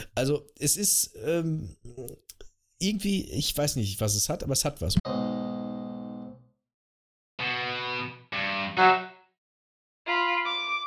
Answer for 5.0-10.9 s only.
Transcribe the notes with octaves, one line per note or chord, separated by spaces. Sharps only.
B1 G#2 D#5
B2
G2
F#3 D#4 E4
F4 B5
D6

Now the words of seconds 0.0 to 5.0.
Also es ist ähm, irgendwie, ich weiß nicht, was es hat, aber es hat was.